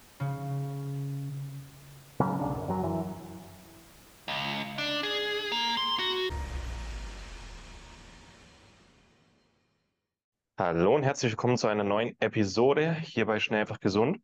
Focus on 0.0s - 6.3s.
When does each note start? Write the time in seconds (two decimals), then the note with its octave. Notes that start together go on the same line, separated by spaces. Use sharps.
0.20 C#3
2.20 C#3 F#3 C#4
2.39 B1 C#3 D4
2.55 F#2
2.68 F#2 F#3
2.83 F#2 E3
4.28 C#2
4.78 D4
5.03 G#4
5.52 A#3
5.77 C6
5.99 F#4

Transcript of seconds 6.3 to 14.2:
Hallo und herzlich willkommen zu einer neuen Episode hier bei Schnell einfach gesund.